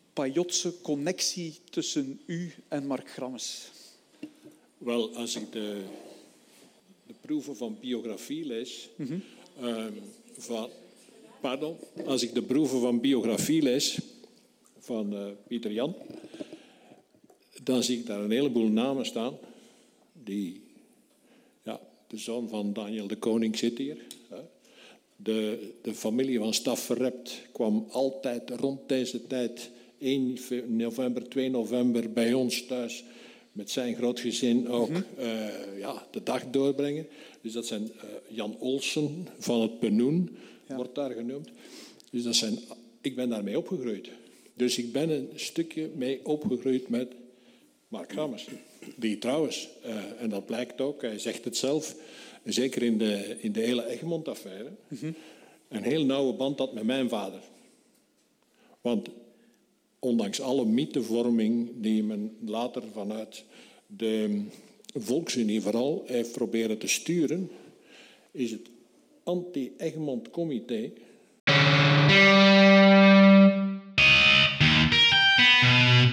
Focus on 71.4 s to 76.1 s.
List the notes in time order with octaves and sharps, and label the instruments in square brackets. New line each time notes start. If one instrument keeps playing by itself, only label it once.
[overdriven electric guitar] D3 C#4
G3
[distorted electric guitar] C#5 D#5
D#2
A#4
G5
B3
B2